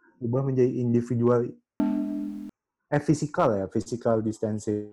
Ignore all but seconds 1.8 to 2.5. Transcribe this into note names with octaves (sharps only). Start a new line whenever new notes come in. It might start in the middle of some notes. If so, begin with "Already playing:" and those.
Already playing: G#3 B3 D4